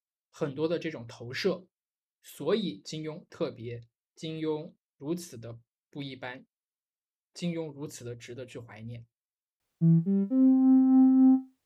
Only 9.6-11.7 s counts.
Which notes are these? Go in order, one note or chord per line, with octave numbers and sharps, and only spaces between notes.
E3
G3
C4